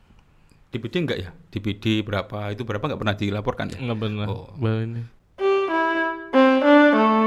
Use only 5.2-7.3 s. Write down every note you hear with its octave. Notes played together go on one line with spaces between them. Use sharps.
G4
E4
C4
D4
A3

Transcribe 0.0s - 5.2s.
DPD enggak ya? DPD berapa itu berapa nggak pernah dilaporkan ya? Enggak benar. Oh. Ini.